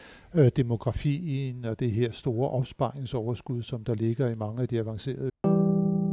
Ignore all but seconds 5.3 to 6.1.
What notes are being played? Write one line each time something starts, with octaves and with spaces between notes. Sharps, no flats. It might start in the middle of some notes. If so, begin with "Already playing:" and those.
E3 G3 G4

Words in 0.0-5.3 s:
øh, demografien og det her store opsparingsoverskud, som der ligger i mange af de avancerede